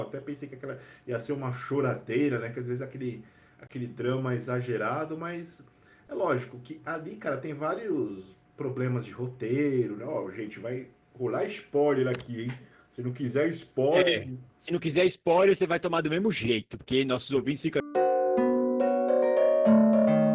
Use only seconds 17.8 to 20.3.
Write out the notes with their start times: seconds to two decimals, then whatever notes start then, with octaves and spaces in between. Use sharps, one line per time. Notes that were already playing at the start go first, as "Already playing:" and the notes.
Already playing: D4
17.95 F#4 A#4 C5
18.37 B3
18.80 F#4 B4 C#5
19.08 C5 D5
19.22 A#4
19.37 C#5 D#5
19.65 A3 D5 E5
19.93 C#5 D#5
20.07 D#3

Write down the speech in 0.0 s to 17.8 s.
Até pensei que aquela ia ser uma choradeira, né? Que às vezes aquele, aquele drama exagerado, mas é lógico que ali, cara, tem vários problemas de roteiro, né? Ó, gente, vai rolar spoiler aqui, hein? Se não quiser spoiler. É, se não quiser spoiler, você vai tomar do mesmo jeito, porque nossos ouvintes ficam